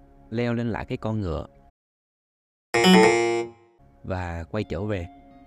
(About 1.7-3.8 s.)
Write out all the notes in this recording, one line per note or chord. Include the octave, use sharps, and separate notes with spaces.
A#2
F#3
A2
A#2